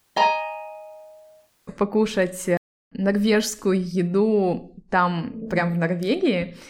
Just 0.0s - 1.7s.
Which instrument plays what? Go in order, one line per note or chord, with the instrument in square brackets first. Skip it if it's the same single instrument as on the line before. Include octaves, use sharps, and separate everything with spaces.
[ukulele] D#5 G#5 A#5